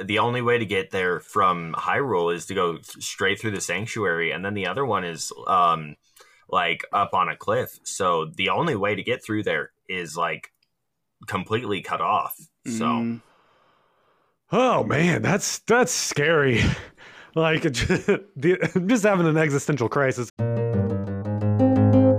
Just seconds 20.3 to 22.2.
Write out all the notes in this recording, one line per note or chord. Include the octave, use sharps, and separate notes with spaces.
A#2
A#3
G2
G2
G2
G#2
G#2
C4
G#2
C4